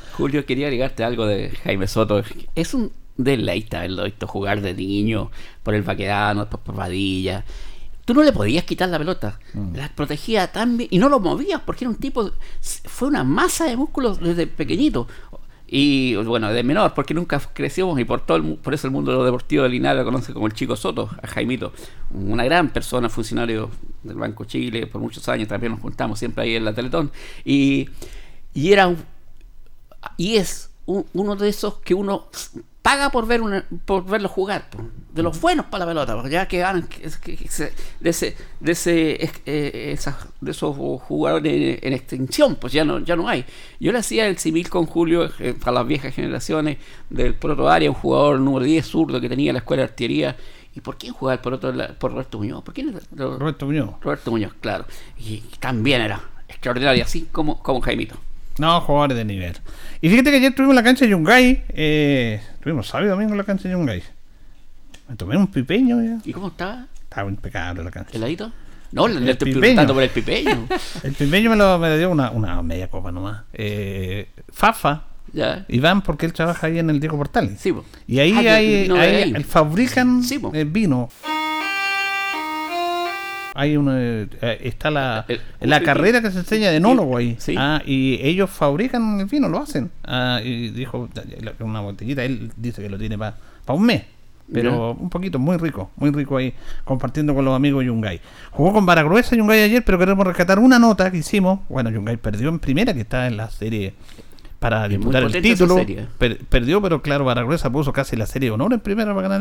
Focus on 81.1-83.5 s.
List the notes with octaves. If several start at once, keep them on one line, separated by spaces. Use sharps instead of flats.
D#4
G4
D#4
F4
G4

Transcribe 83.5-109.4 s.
Hay una, eh, está la, El- la el- carrera que se enseña de enólogo ahí. Sí. Ah, y ellos fabrican el vino, lo hacen. Ah, y dijo una botellita, él dice que lo tiene para un mes. Pero un poquito, muy rico, muy rico ahí, compartiendo con los amigos Yungay. Jugó con Baragruesa Yungay ayer, pero queremos rescatar una nota que hicimos. Bueno, Yungay perdió en primera, que está en la serie para Es disputar el título. Per- perdió, pero claro, Baragruesa puso casi la serie de honor en primera para ganar